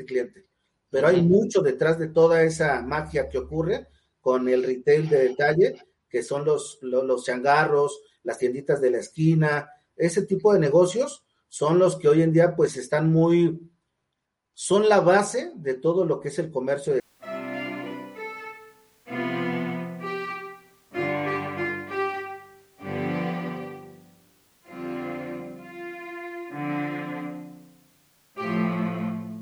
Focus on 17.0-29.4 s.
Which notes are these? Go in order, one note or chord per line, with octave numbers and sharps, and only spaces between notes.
C3 G3 D4 F4 E5
F5
B4
A4
C3 F3 B3 F4
G4
G2 D3 G3 F4
G4
F4
G4
G2 D3 F3 B3 G4
F2 D3 G3 C4 F4
F4
D3 F3 C4
A2 F3 A3 G4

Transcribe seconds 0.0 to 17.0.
cliente. Pero hay mucho detrás de toda esa magia que ocurre con el retail de detalle, que son los, los, los changarros, las tienditas de la esquina, ese tipo de negocios son los que hoy en día pues están muy, son la base de todo lo que es el comercio de